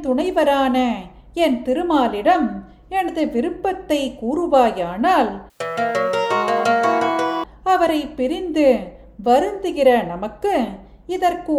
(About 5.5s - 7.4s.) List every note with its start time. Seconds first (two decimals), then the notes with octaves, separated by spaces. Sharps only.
5.60 E3
5.77 A#3
5.95 F#3
6.13 A#4
6.30 G#3 F#4
6.48 A#3
6.58 F#3
6.65 A#3
6.83 E3 F#4
7.01 E3 F#4
7.19 B4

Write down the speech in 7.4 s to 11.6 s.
அவரை பிரிந்து வருந்துகிற நமக்கு இதற்கு